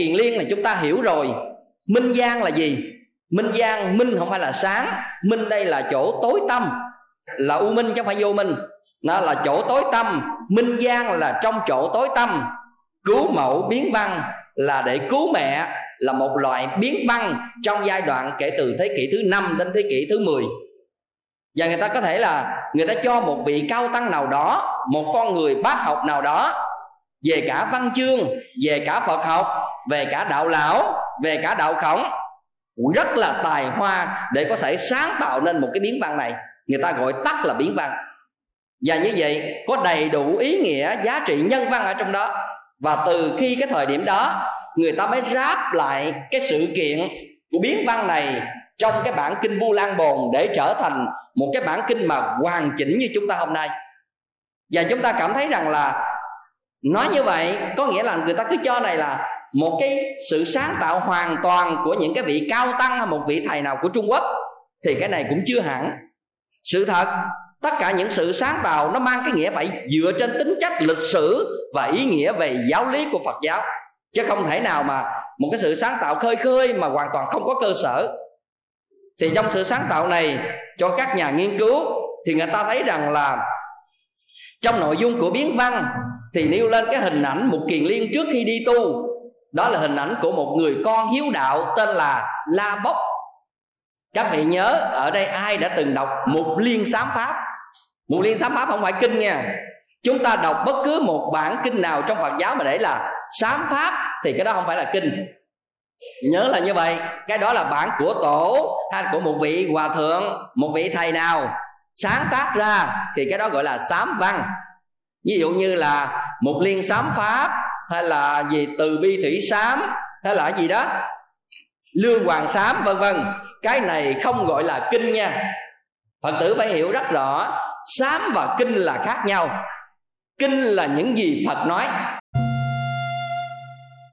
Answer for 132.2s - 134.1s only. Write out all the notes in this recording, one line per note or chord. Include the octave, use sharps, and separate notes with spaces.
C3 A#3 F5